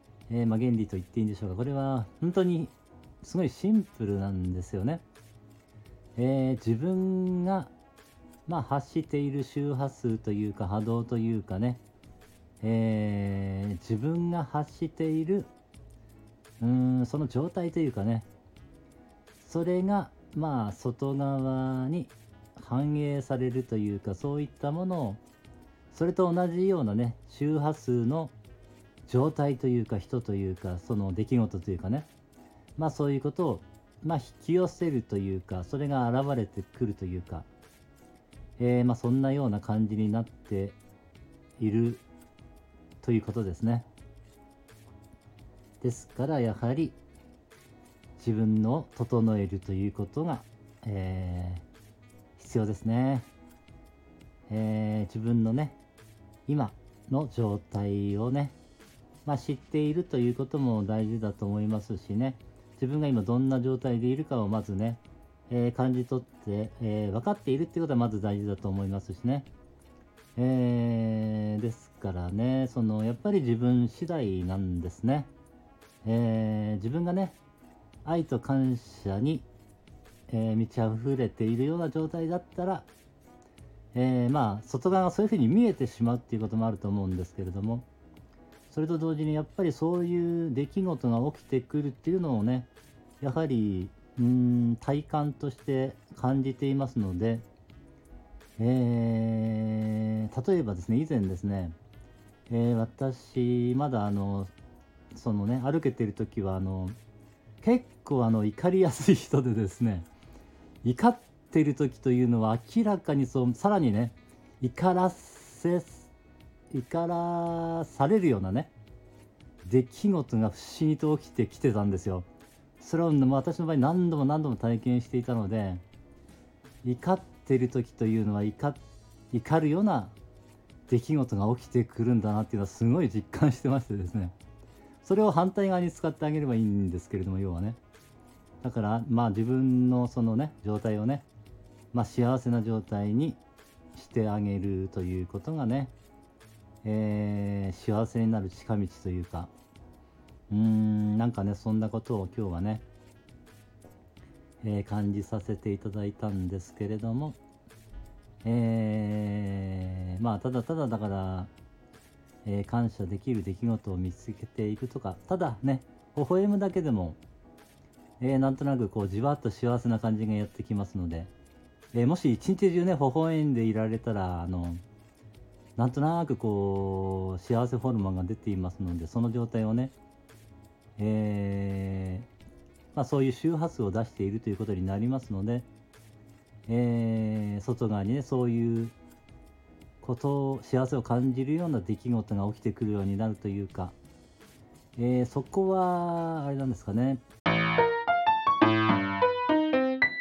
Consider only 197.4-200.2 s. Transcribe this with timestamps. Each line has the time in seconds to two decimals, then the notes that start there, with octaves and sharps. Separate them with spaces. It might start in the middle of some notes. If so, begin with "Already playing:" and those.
197.46 A1
197.78 A#4
198.08 F5
198.27 A5
198.47 C#6
198.62 A2
198.89 G2
199.22 B4
199.49 D#4
199.73 C4
200.02 B6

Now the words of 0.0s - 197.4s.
えまあ、原理と言っていいんでしょうか。これは本当にすごいシンプルなんですよね。え自分がまあ、発している周波数というか波動というかね、え、自分が発しているうんその状態というかねそれがまあ外側に反映されるというかそういったものをそれと同じようなね周波数の状態というか人というかその出来事というかねまあそういうことをまあ引き寄せるというかそれが現れてくるというかえ、まあ、そんなような感じになっているということですね。ですからやはり自分を整えるということが、えー、必要ですね、えー、自分のね今の状態をね、まあ、知っているということも大事だと思いますしね自分が今どんな状態でいるかをまずねえー、感じ取って、え、分かっているっていうことはまず大事だと思いますしね。え、ですからね、そのやっぱり自分次第なんですね。え、自分がね、愛と感謝に、えー、満ち溢れているような状態だったら、えー、まあ外側がそういうふうに見えてしまうっていうこともあると思うんですけれどもそれと同時にやっぱりそういう出来事が起きてくるっていうのをねやはりうん体感として感じていますので、えー、例えばですね以前ですね、えー、私まだあのそのね歩けてる時はあの結構あの怒りやすい人でですね怒ってる時というのは明らかにそうさらにね怒らせ怒らされるようなね出来事が不思議と起きてきてたんですよ。それを私の場合何度も何度も体験していたので怒ってる時というのは怒怒るような出来事が起きてくるんだなっていうのはすごい実感してましてですねそれを反対側に使ってあげればいいんですけれども要はね。だからまあ自分のそのね状態をねまあ幸せな状態にしてあげるということがね、えー、幸せになる近道というかうーんなんかねそんなことを今日はね、えー、感じさせていただいたんですけれどもえー、まあただただだから、えー、感謝できる出来事を見つけていくとかただね微笑むだけでも、えー、なんとなくこうじわっと幸せな感じがやってきますので、えー、もし一日中ね微笑んでいられたらあのなんとなくこう幸せホルモンが出ていますのでその状態をねえ、まあ、そういう周波数を出しているということになりますので、えー、外側にねそういうこと幸せを感じるような出来事が起きてくるようになるというか、えー、そこはあれなんですかね。